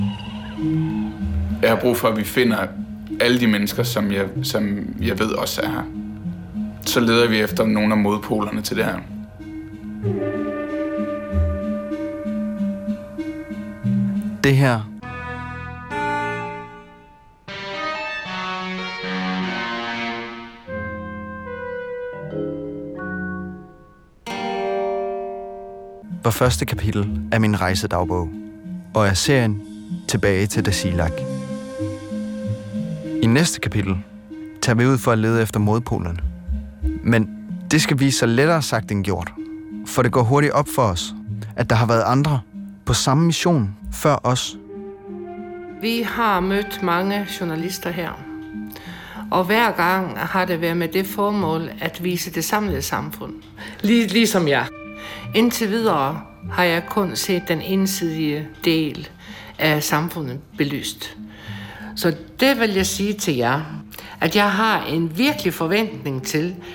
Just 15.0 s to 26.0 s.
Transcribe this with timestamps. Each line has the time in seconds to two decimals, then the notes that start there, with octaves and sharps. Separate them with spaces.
15.03 E1 B3
15.90 A#1 D4 G#4
17.48 G3
17.74 D#4
17.95 A5
18.26 F#3
18.78 A#4
19.03 F#2
19.42 A#2
19.87 A#2
20.68 F2 G#2 C5
21.46 B4
22.13 F2 D3 D#3 G3
22.31 D4 E4 G#4 C5
22.64 C5
22.95 F2 F#3 C#6 F#6
24.26 G3 A#3